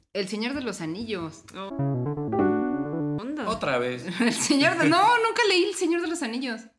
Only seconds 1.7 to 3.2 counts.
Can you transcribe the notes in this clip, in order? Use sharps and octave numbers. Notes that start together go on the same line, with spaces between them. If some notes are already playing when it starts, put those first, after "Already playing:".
Already playing: C#4 E4
C#3
B2
D3
D3
A2 G4
G2 D4 F#4
A2
B2
C#3
D3
E3
D3